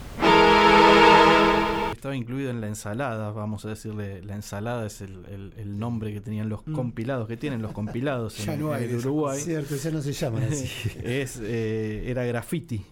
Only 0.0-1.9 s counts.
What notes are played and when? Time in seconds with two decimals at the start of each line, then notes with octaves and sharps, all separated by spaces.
0.21 E3 G#3 A4 A#4